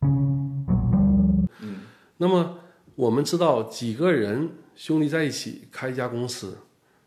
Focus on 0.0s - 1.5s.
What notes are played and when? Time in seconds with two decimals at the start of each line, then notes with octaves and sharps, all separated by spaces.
0.02 C#3 C#4
0.68 E1 A#1 A#2 F#3
0.92 D2 F3 G3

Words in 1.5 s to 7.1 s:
嗯，那么我们知道几个人兄弟在一起开一家公司，